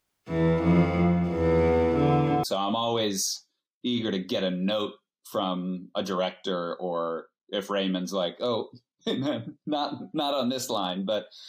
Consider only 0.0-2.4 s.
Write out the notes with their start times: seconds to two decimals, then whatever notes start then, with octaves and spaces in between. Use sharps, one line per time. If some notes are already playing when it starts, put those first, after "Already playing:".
0.27 E2 E3
0.61 F2 F3
1.28 E2 E3
1.95 D3